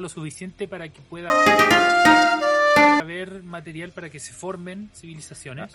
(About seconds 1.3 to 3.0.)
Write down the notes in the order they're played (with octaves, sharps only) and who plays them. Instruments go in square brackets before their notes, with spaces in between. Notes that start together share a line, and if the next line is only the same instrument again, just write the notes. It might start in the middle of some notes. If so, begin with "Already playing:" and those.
Already playing: [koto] C4 D4 [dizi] D#5
[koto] G#4
G4
[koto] F4 [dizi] F5
[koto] D#4
[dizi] D5
[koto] D4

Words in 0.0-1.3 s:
lo suficiente para que pueda